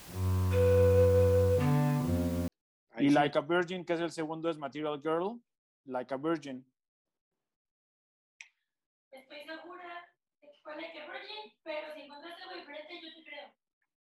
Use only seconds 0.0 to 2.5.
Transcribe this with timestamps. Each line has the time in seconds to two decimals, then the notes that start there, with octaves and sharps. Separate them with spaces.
0.11 F#2
0.52 B4
1.60 D3 B3
2.04 F2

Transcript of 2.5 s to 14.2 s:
Ahí y sí. Like a Virgin, que es el segundo, es Material Girl, Like a Virgin. Estoy segura de que fue Like a Virgin, pero si encontraste algo diferente, yo te creo.